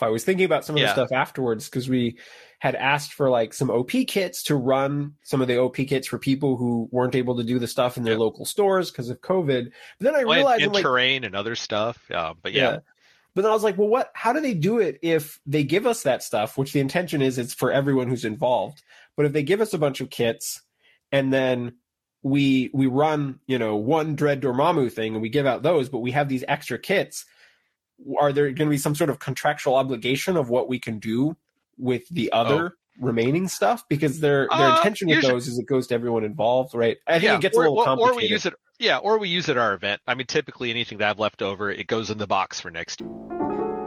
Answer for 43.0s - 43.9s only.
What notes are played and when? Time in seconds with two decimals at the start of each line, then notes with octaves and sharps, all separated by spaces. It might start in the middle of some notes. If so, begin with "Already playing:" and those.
Already playing: A1 A2 F3
43.30 F4
43.39 C#2 C#3 F3 D4 F#4
43.50 G#4
43.58 F#4 A4